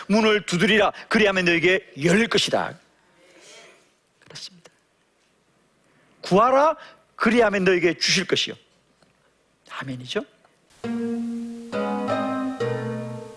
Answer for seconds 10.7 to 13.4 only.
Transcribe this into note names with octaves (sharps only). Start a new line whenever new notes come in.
A#3
G#3 B3 C#4
C4 D5 D#5
B2 A3 A#4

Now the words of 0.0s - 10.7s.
문을 두드리라 그리하면 너에게 열릴 것이다. 그렇습니다. 구하라 그리하면 너에게 주실 것이요. 아멘이죠?